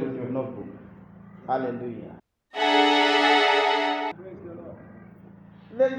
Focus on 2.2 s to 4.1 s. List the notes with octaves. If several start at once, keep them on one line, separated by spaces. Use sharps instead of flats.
D4 G#4 A4 E5 F#5 A#5